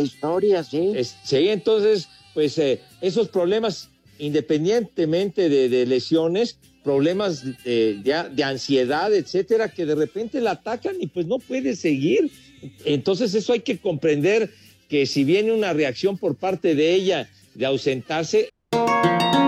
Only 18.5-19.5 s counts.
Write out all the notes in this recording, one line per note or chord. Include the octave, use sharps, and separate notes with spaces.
A#3
C#5
F3
A#5
C#4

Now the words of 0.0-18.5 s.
historia, sí. Es- sí, entonces, pues eh, esos problemas, independientemente de, de lesiones, problemas de, de- de ansiedad, etcétera, que de repente la atacan y pues no puede seguir. Entonces, eso hay que comprender que si viene una reacción por parte de ella de ausentarse,